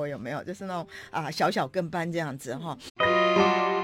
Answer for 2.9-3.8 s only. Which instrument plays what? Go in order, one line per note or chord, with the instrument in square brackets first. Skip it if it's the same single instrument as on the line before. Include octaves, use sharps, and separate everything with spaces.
[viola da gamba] F#3 F4 [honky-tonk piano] B4 A#6 [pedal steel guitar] D#5
[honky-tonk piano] G3 D6 [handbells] F#5 A5 C6